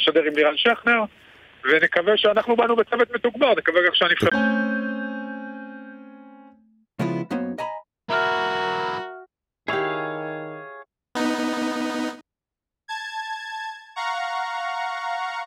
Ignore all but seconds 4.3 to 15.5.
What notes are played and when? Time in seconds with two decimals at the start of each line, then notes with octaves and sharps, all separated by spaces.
4.32 A3 C4 C#4 G#5 G6
6.99 C#3 F3 G#3 B3 E4 F4
7.30 F#2 A#3 B3 D#4 C5 C#5
7.58 D#5 G#5 A#5 B5
8.10 F#3 E4 F#4 A#4 E5 F6
9.68 D#3 E4 G4 G#4 C#5 F5
11.15 B3 D#4
12.88 A5 G#6
13.96 F5 F#5 A#5 C#6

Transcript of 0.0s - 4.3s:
אשדר עם לירן שכנר, ונקווה שאנחנו באנו בצוות מתוגבר, נקווה גם שהנבחרת